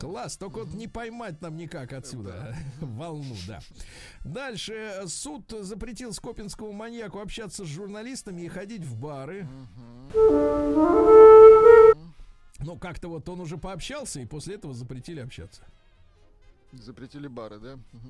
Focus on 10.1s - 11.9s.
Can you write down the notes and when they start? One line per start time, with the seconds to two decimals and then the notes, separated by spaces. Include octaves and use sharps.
10.14 A4
10.29 D4
10.73 D#4
10.84 F4
10.93 A4
11.04 A4
11.63 A#4
11.78 A4